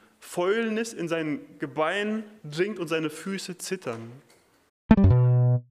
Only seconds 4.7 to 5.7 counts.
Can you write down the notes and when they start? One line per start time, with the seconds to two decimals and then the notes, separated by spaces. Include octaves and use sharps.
4.91 A3
4.97 G3
5.04 F#2
5.10 B2